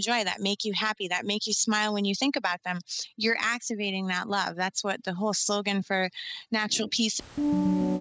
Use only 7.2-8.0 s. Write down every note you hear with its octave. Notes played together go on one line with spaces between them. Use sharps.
D4
F#3
F#3
B3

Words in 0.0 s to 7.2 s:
joy that make you happy that make you smile when you think about them you're activating that love. That's what the whole slogan for natural peace